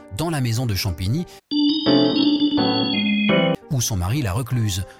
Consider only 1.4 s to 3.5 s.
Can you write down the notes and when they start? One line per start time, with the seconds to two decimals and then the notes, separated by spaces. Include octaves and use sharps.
1.51 D4
1.69 D#4
1.86 C3 F3 A3 C#4 D4
2.05 D#4
2.16 C#4
2.23 D4
2.40 D4
2.51 D4
2.57 A2 F#3 B3 C#4
2.93 G#3
3.29 E3 F#3 G3 C4